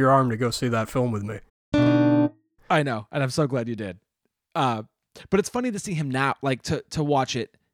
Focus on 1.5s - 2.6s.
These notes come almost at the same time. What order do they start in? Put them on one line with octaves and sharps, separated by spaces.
D4 B2 D3 D#4